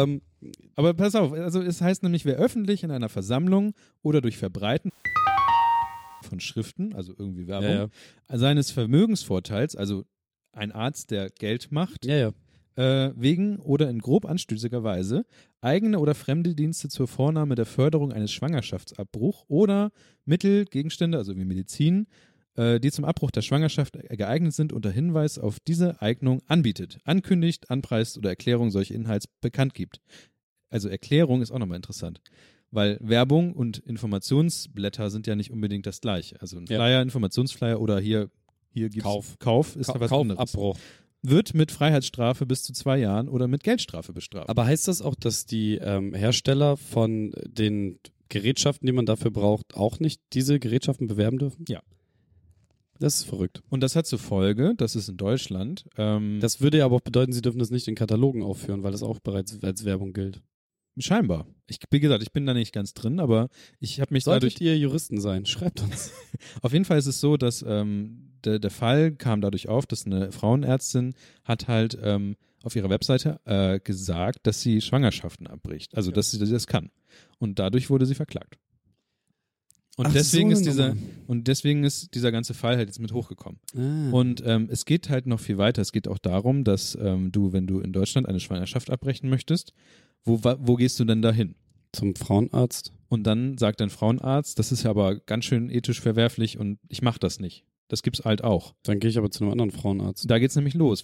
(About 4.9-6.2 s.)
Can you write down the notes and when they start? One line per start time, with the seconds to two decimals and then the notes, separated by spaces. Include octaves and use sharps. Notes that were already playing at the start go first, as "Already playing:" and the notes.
5.05 B6
5.16 D#6
5.27 G5
5.37 C#6
5.48 A#5